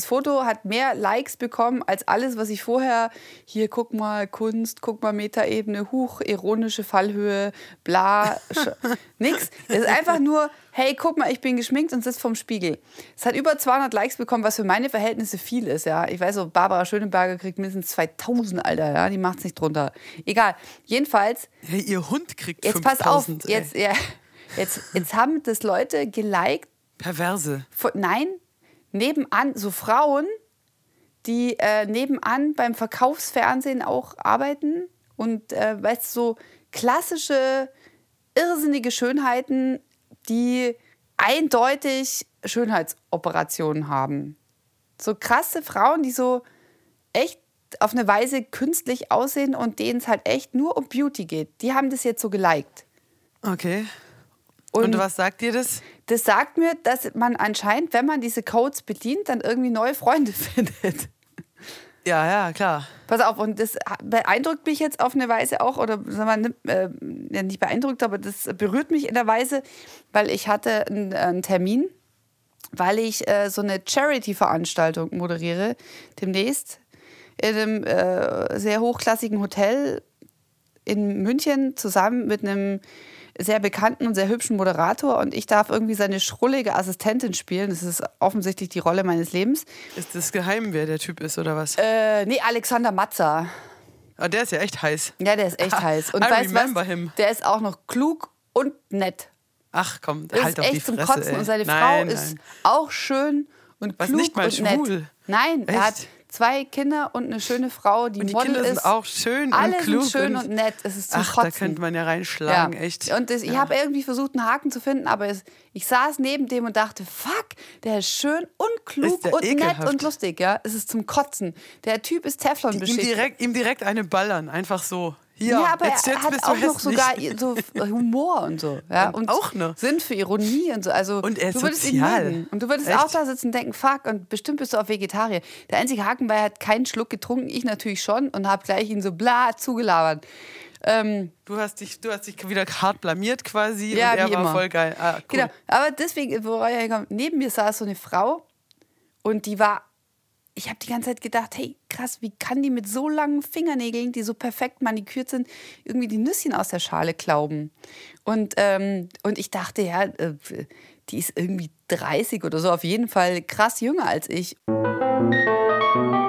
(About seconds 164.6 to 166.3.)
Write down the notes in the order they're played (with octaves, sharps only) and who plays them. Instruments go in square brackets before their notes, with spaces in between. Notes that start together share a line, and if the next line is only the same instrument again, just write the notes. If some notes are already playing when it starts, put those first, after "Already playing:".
[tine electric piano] A2
B4
C4
A#2
A#6
A3
D#5
C#6
B2
G4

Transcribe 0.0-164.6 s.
Foto hat mehr Likes bekommen als alles, was ich vorher hier guck mal Kunst, guck mal Metaebene, huch, ironische Fallhöhe, bla, nix. Es ist einfach nur, hey, guck mal, ich bin geschminkt und sitze vorm Spiegel. Es hat über 200 Likes bekommen, was für meine Verhältnisse viel ist, ja. Ich weiß so, Barbara Schöneberger kriegt mindestens 2000, Alter, ja, die macht es nicht drunter. Egal. Jedenfalls. Hey, ihr Hund kriegt Jetzt 5000, pass auf, ey. jetzt, ja. Jetzt, jetzt haben das Leute geliked. Perverse. Von, nein, nebenan, so Frauen, die äh, nebenan beim Verkaufsfernsehen auch arbeiten und, äh, weißt du, so klassische, irrsinnige Schönheiten, die eindeutig Schönheitsoperationen haben. So krasse Frauen, die so echt auf eine Weise künstlich aussehen und denen es halt echt nur um Beauty geht. Die haben das jetzt so geliked. Okay. Und, Und- was sagt dir das? Das sagt mir, dass man anscheinend, wenn man diese Codes bedient, dann irgendwie neue Freunde findet. Ja, ja, klar. Pass auf, und das beeindruckt mich jetzt auf eine Weise auch, oder sagen wir, äh, nicht beeindruckt, aber das berührt mich in der Weise, weil ich hatte einen, einen Termin, weil ich äh, so eine Charity-Veranstaltung moderiere demnächst in einem äh, sehr hochklassigen Hotel in München zusammen mit einem sehr bekannten und sehr hübschen Moderator und ich darf irgendwie seine schrullige Assistentin spielen. Das ist offensichtlich die Rolle meines Lebens. Ist das geheim, wer der Typ ist oder was? Äh, nee, Alexander Matzer. Ah, der ist ja echt heiß. Ja, der ist echt heiß. Und I weißt was? him. Der ist auch noch klug und nett. Ach komm, Das halt ist auf die echt zum Fresse. Kotzen. ey. Und seine nein, Frau ist nein. auch schön und Was, klug nicht mal und nett. schwul? Nein, er Echt? hat zwei Kinder und eine schöne Frau, die Und die Model Kinder ist. sind auch schön Alle und klug. sind schön und, und nett. Es ist zum Ach, da Kotzen. könnte man ja reinschlagen, Ja. echt. Und das, ich Ja. habe irgendwie versucht, einen Haken zu finden, aber es, ich saß neben dem und dachte, fuck, der ist schön und klug und nett ekelhaft. und lustig, ja. Es ist zum Kotzen. Der Typ ist Teflon ihm, beschichtet. direkt, ihm direkt eine ballern, einfach so. Hier, Ja, aber jetzt, er jetzt hat auch noch sogar so Humor und so. Ja? Und Auch noch. Sinn für Ironie und so. Also, Und er ist du würdest ihn sozial. mögen. Und du würdest Echt? auch da sitzen und denken, fuck, und bestimmt bist du auch Vegetarier. Der einzige Haken war, er hat keinen Schluck getrunken, ich natürlich schon und habe gleich ihn so bla zugelabert. Ähm, Du hast, dich, du hast dich wieder hart blamiert quasi Ja, und er war immer. voll geil. Ah, cool. Genau. Aber deswegen, worauf ich neben mir saß so eine Frau und die war, ich habe die ganze Zeit gedacht, hey, krass, wie kann die mit so langen Fingernägeln, die so perfekt manikürt sind, irgendwie die Nüsschen aus der Schale klauben? Und, ähm, und ich dachte, ja, äh, die ist irgendwie 30 oder so, auf jeden Fall krass jünger als ich.